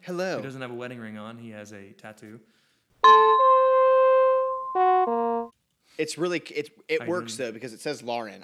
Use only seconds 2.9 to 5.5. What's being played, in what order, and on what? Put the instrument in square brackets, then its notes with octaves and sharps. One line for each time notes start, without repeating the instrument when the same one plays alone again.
[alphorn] A4 [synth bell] C6
[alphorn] C5
F#4
A#3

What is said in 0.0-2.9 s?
Hello. He doesn't have a wedding ring on, he has a tattoo.